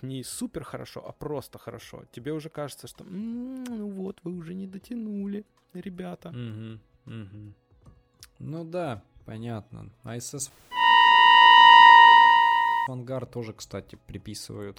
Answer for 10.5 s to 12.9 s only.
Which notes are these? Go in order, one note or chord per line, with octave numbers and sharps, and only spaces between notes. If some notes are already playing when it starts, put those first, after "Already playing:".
A#5 B5